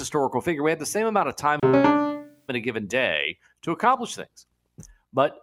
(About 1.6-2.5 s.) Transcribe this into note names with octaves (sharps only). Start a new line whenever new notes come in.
C3
C#4
D4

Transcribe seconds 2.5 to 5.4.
in a given day to accomplish things, but